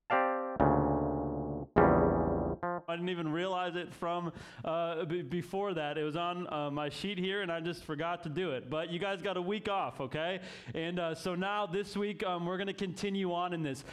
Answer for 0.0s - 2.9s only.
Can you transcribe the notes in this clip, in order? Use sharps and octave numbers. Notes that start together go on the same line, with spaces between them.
C4 G4 D5 F5 A5
D2 A#2 C#3
A#1 E2 C#3 G3 G#3
F3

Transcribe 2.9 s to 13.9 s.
I didn't even realize it from uh, b- before that. It was on uh, my sheet here, and I just forgot to do it. But you guys got a week off, okay? And uh, so now this week um, we're going to continue on in this.